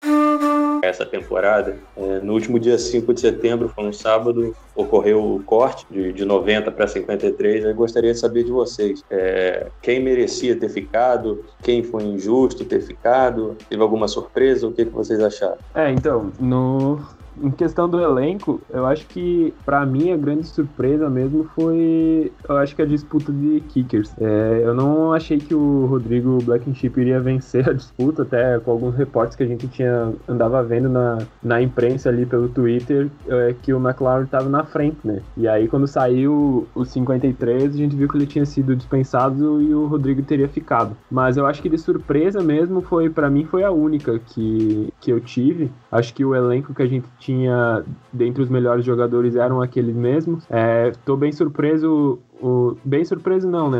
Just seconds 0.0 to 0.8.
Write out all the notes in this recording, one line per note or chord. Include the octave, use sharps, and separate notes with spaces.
D4
D4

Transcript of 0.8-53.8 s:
essa temporada. É, no último dia 5 de setembro, foi um sábado, ocorreu o corte de, de 90 para 53. Eu gostaria de saber de vocês é, quem merecia ter ficado, quem foi injusto ter ficado, teve alguma surpresa, o que, que vocês acharam? É, então, no em questão do elenco, eu acho que para mim a grande surpresa mesmo foi, eu acho que a disputa de kickers. É, eu não achei que o Rodrigo Blackenship iria vencer a disputa, até com alguns reportes que a gente tinha andava vendo na, na imprensa ali pelo Twitter, é, que o McLaren estava na frente, né? E aí quando saiu os 53, a gente viu que ele tinha sido dispensado e o Rodrigo teria ficado. Mas eu acho que de surpresa mesmo foi para mim foi a única que, que eu tive. Acho que o elenco que a gente tinha dentre os melhores jogadores eram aqueles mesmos. É, tô bem surpreso o, bem surpreso não, né?